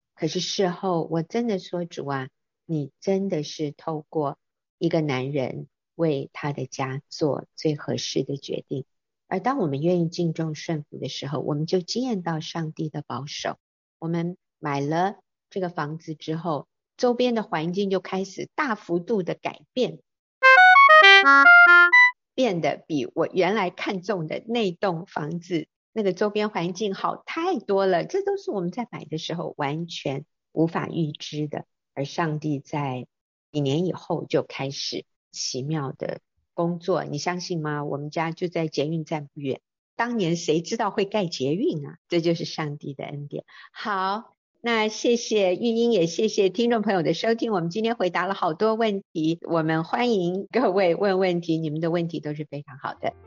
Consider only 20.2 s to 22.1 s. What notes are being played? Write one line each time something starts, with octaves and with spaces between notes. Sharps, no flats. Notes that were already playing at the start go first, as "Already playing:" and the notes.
C5
F#5
C#6
D#5
G4
C#4
F5
F4
B5